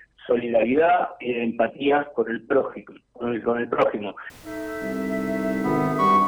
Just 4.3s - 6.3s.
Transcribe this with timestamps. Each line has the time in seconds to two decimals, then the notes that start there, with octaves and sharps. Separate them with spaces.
4.46 A3 D#4 E5
4.81 C2
5.64 G#1 B3
5.99 G2 F#4 B5 C#6